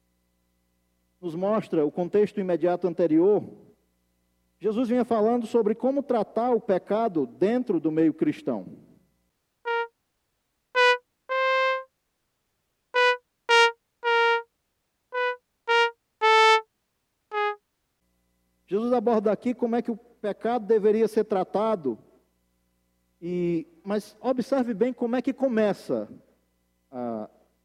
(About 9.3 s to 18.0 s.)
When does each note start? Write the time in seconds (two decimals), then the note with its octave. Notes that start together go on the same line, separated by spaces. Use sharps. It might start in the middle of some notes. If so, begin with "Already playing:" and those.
9.66 A#4
10.76 B4
11.30 C5
12.95 B4
13.49 A#4
14.05 A#4
15.14 B4
15.68 A#4
16.23 A4
17.33 G#4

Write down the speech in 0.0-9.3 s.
nos mostra, o contexto imediato anterior, Jesus vinha falando sobre como tratar o pecado dentro do meio cristão.